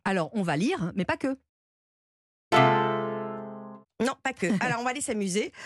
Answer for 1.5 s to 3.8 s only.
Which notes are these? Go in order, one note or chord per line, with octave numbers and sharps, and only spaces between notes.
C3 G#3 F4 A4 E5 F#5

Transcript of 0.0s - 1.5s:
Alors, on va lire, mais pas que.